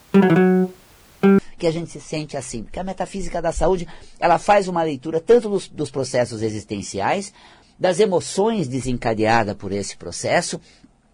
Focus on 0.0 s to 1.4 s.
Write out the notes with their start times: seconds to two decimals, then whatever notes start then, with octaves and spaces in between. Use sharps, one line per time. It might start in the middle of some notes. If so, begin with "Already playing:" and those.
0.14 G3
0.22 F#3
0.30 E3
0.36 F#3
1.23 G3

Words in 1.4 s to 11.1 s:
que a gente se sente assim. Porque a metafísica da saúde, ela faz uma leitura tanto dos, dos processos existenciais, das emoções desencadeadas por esse processo,